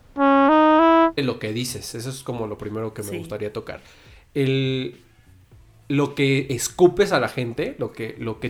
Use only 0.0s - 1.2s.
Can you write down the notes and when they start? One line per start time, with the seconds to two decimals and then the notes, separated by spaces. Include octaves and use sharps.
0.19 C#4
0.49 D#4
0.79 E4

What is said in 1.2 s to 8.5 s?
de lo que dices, eso es como lo primero que me Sí. gustaría tocar. El, lo que escupes a la gente, lo que, lo que